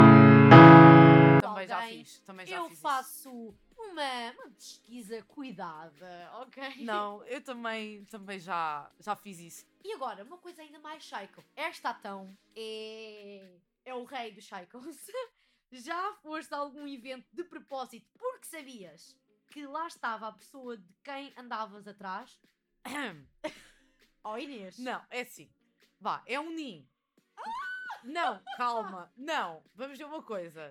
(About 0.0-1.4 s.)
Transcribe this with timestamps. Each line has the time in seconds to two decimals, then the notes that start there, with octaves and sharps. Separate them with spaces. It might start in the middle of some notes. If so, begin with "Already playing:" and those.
Already playing: A2 C#3
0.51 C#3 E3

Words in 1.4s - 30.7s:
Também já alguém, fiz. Também já eu fiz isso. Uma, uma pesquisa cuidada, ok? Não, eu também, também já, já fiz isso. E agora, uma coisa ainda mais psycho. Esta Atão é. é o rei dos psychos. Já foste a algum evento de propósito porque sabias que lá estava a pessoa de quem andavas atrás? Oh Inês! Não, é assim. Vá, é um ninho. Não, calma. Não, vamos ver uma coisa.